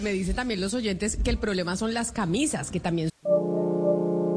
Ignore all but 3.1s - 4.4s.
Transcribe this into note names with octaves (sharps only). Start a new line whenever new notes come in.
D3 F3 G#3 D5
D#5
D5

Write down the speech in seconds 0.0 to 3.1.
me dice también los oyentes que el problema son las camisas, que también